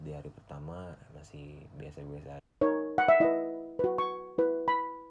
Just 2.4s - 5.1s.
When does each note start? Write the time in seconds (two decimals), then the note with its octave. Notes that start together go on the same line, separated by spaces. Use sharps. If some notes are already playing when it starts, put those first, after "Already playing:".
2.61 D#4 A#4 C#5
2.98 F#5
3.08 E5
3.20 E4 B4 D#5
3.79 F#4 B4
3.98 C#6
4.38 E4 B4
4.68 B5